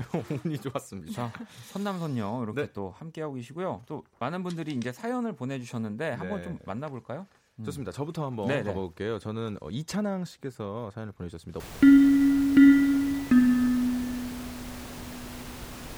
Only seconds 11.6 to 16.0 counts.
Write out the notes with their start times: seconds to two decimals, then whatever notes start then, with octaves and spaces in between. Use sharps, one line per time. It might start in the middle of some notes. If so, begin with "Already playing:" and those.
11.82 C#4
12.57 C#4
13.31 B3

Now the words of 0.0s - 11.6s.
운이 좋았습니다. 자, 선남선녀 이렇게 네. 또 함께 하고 계시고요. 또 많은 분들이 이제 사연을 보내주셨는데 한번 네. 좀 만나볼까요? 음. 좋습니다. 저부터 한번 네, 네. 가볼게요. 저는 어, 이찬항 씨께서 사연을 보내주셨습니다.